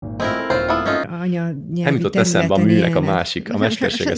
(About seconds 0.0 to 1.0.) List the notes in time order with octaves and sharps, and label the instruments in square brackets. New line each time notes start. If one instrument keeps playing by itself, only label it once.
[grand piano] G#1 A#2
[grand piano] A2 C#4 F4 [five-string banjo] G#3 [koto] C4 E4 A#4
[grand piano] A4
[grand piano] D#1 A4 C#5 [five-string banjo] C4 C5 [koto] F4
[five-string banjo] A3 B3 E4
[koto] C#4 D#4 F4 [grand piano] A4 D#5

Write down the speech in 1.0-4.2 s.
anya Nem jutott eszembe a műnek a másik, a mesterséges